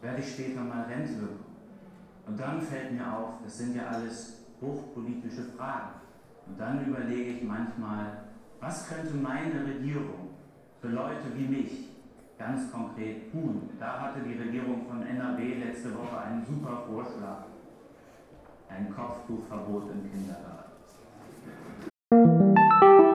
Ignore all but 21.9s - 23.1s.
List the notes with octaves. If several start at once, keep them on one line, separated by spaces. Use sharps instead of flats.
A#3
E3
G3
A5
E6
G4
E4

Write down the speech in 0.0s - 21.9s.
Werde ich später mal Rente bekommen? Und dann fällt mir auf, das sind ja alles hochpolitische Fragen. Und dann überlege ich manchmal, was könnte meine Regierung für Leute wie mich ganz konkret tun? Da hatte die Regierung von NRW letzte Woche einen super Vorschlag ein Kopftuchverbot im Kindergarten.